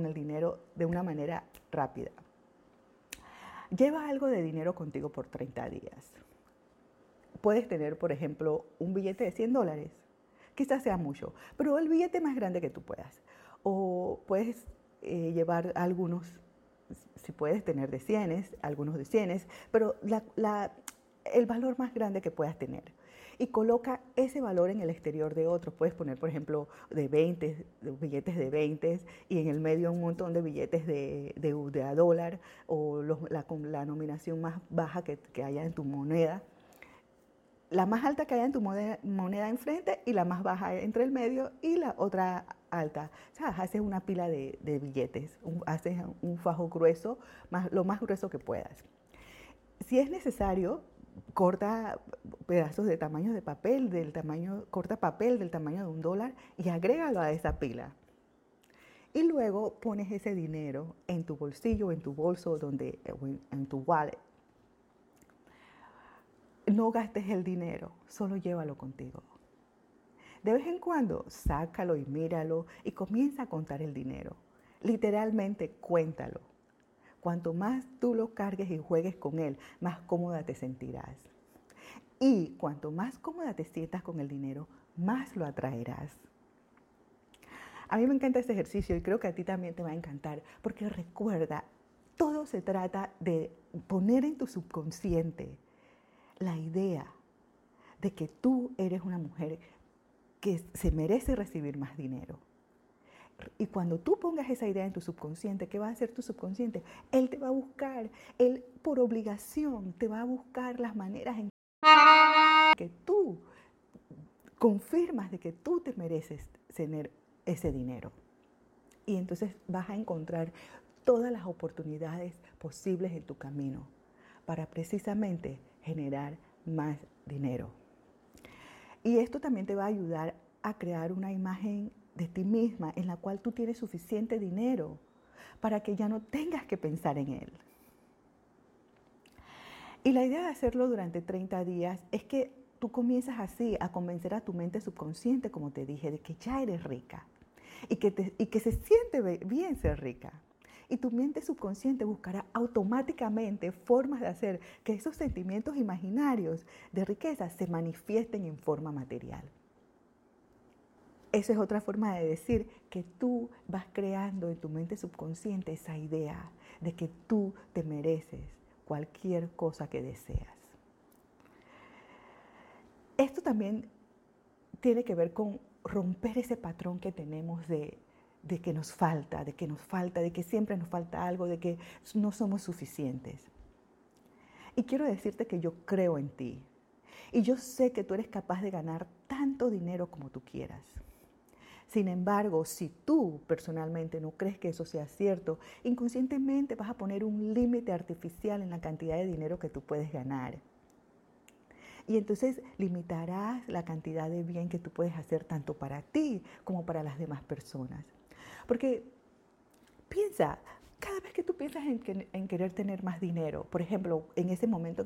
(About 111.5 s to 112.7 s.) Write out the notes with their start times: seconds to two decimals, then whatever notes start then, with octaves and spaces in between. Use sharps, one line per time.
111.84 D#4
111.95 D4
112.05 D#4
112.32 D#4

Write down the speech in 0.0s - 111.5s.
el dinero de una manera rápida. Lleva algo de dinero contigo por 30 días. Puedes tener, por ejemplo, un billete de 100 dólares. Quizás sea mucho, pero el billete más grande que tú puedas. O puedes eh, llevar algunos, si puedes tener de 100, algunos de 100, pero el valor más grande que puedas tener y coloca ese valor en el exterior de otros. Puedes poner, por ejemplo, de 20, billetes de 20 y en el medio un montón de billetes de, de, a dólar o la, la, nominación más baja que, que, haya en tu moneda. La más alta que haya en tu moneda, moneda enfrente y la más baja entre el medio y la otra alta. O sea, haces una pila de, de billetes, haces un fajo grueso, más, lo más grueso que puedas. Si es necesario, corta pedazos de tamaño de papel, del tamaño, corta papel del tamaño de un dólar y agrégalo a esa pila. Y luego pones ese dinero en tu bolsillo, en tu bolso, donde, en tu wallet. No gastes el dinero, solo llévalo contigo. De vez en cuando, sácalo y míralo y comienza a contar el dinero. Literalmente, cuéntalo. Cuanto más tú lo cargues y juegues con él, más cómoda te sentirás. Y cuanto más cómoda te sientas con el dinero, más lo atraerás. A mí me encanta este ejercicio y creo que a ti también te va a encantar, porque recuerda, todo se trata de poner en tu subconsciente la idea de que tú eres una mujer que se merece recibir más dinero y cuando tú pongas esa idea en tu subconsciente, ¿qué va a hacer tu subconsciente? Él te va a buscar, él por obligación te va a buscar las maneras en